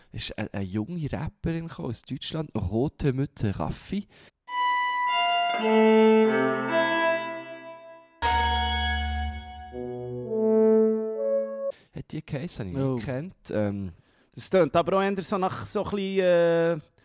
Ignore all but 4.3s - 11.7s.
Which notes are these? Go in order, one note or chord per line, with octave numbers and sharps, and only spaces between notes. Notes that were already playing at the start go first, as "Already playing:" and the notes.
B5
F5
A3
C3
E4
D2 A#4 F#5 G#6
B2
A3
C#5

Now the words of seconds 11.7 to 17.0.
hat die geheißen, habe ich Oh. nicht gekannt. Ähm, Das tönt aber auch eher so nach so ein bisschen äh,